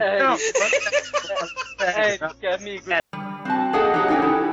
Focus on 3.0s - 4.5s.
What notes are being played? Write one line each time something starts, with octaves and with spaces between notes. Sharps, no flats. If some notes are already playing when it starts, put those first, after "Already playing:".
G3
C4 F#4 A5
A#3 G#4 A4 D#5 F#5 A5
F#3 D#4 G4 D#5 F#5
C#4 D#4 G4 C5 G5 G#5
E4 A4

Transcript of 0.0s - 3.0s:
é, Não, é, Eric, amigo, É.